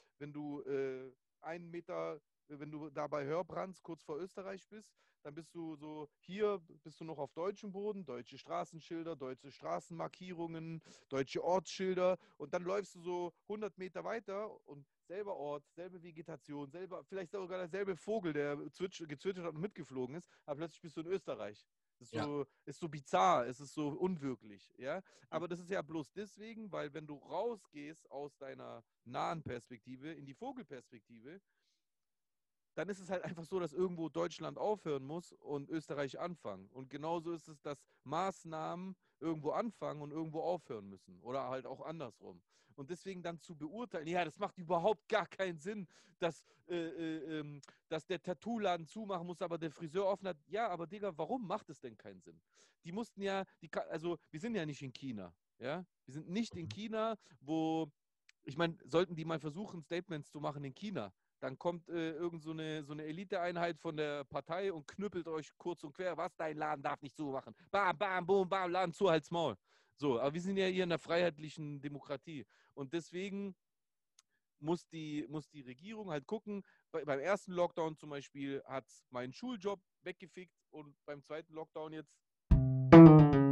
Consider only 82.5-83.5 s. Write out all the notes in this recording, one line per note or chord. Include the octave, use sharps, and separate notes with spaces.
C3
E3
D#3
D3
C#3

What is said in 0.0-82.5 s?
wenn du äh, einen Meter, wenn du da bei Hörbrands kurz vor Österreich bist, dann bist du so, hier bist du noch auf deutschem Boden, deutsche Straßenschilder, deutsche Straßenmarkierungen, deutsche Ortsschilder und dann läufst du so 100 Meter weiter und selber Ort, selbe Vegetation, selber, vielleicht sogar derselbe Vogel, der gezwitschert hat und mitgeflogen ist, aber plötzlich bist du in Österreich. Das ist, ja. so, ist so bizarr, es ist so unwirklich, ja. Aber das ist ja bloß deswegen, weil wenn du rausgehst aus deiner nahen Perspektive in die Vogelperspektive, dann ist es halt einfach so, dass irgendwo Deutschland aufhören muss und Österreich anfangen. Und genauso ist es, dass Maßnahmen irgendwo anfangen und irgendwo aufhören müssen. Oder halt auch andersrum. Und deswegen dann zu beurteilen, ja, das macht überhaupt gar keinen Sinn, dass, äh, äh, ähm, dass der Tattoo-Laden zumachen muss, aber der Friseur offen hat. Ja, aber Digga, warum macht es denn keinen Sinn? Die mussten ja, die, also wir sind ja nicht in China. Ja, wir sind nicht in mhm. China, wo, ich meine, sollten die mal versuchen, Statements zu machen in China, dann kommt äh, irgend so eine, so eine Eliteeinheit von der Partei und knüppelt euch kurz und quer. Was, dein Laden darf nicht zumachen. Bam, bam, boom, bam, Laden zu, halt's Maul. So, aber wir sind ja hier in der freiheitlichen Demokratie. Und deswegen muss die, muss die Regierung halt gucken. Bei, beim ersten Lockdown zum Beispiel hat meinen Schuljob weggefickt und beim zweiten Lockdown jetzt